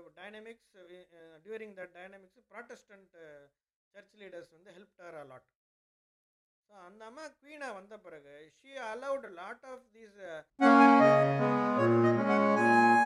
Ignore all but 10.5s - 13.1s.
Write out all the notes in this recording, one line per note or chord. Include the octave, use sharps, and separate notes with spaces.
A#3 C#4 F#5
G#5
C#3 D#5
G#3 B3
A#2 C#5
D#5
G#3 C#4
F#5
A#2 G#5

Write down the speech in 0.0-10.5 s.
dynamics during that dynamics Protestant church leaders வந்து help her a lot so அந்த அம்மா குவீனாக வந்த பிறகு she allowed lot of these